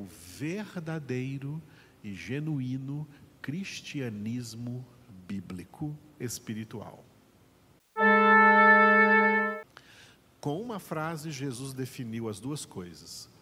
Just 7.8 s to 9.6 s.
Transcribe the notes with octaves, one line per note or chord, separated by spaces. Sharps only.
G#3 A4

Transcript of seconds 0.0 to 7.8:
verdadeiro e genuíno cristianismo bíblico espiritual.